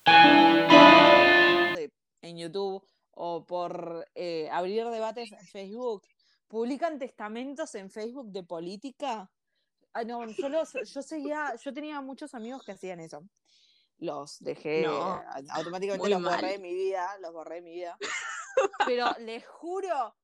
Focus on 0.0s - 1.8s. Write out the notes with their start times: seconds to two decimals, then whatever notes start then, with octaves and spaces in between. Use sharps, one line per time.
0.07 E3 G#5
0.24 D4
0.70 D4 E4 F4 D#5 B5